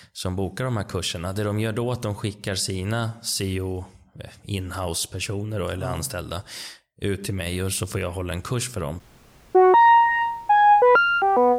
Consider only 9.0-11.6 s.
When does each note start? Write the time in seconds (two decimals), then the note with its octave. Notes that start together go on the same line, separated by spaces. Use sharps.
9.55 F#4
9.74 A#5
10.49 G#5
10.82 B4
10.95 F6
11.22 G4
11.37 B3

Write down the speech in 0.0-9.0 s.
som bokar de här kurserna. Det de gör då är att de skickar sina SEO inhouse-personer eller anställda ut till mig och så får jag hålla en kurs för dem.